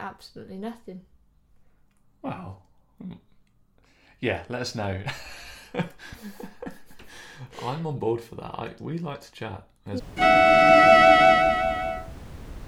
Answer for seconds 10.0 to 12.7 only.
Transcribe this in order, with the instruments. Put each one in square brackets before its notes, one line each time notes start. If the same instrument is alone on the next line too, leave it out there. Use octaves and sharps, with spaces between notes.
[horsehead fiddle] E5 F#5